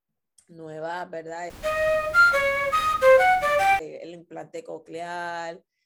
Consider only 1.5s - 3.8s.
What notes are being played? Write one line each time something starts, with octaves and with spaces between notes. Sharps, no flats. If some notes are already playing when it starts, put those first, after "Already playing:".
D#5
F6
C#5
D#6
C5
F#5
D5
G5